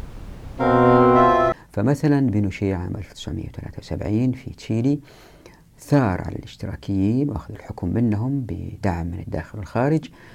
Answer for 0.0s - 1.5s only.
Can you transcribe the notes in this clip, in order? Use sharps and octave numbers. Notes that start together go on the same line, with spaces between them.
B2 C4 A#4 F5
F4 E5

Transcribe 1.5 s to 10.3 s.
فمثلا بنوشيه عام 1973 في تشيلي ثار على الاشتراكيين وأخذ الحكم منهم بدعم من الداخل والخارج